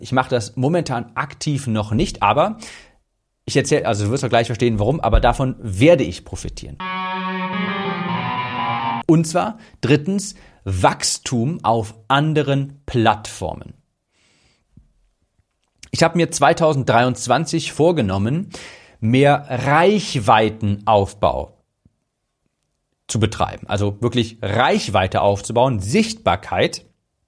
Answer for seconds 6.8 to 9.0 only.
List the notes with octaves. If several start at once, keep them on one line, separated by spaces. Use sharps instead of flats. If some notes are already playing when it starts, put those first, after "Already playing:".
Already playing: F#3
G#3
G3
F3
A#2
B2
B2
A#2
C3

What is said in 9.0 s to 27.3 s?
Und zwar drittens Wachstum auf anderen Plattformen. Ich habe mir 2023 vorgenommen, mehr Reichweitenaufbau zu betreiben. Also wirklich Reichweite aufzubauen, Sichtbarkeit.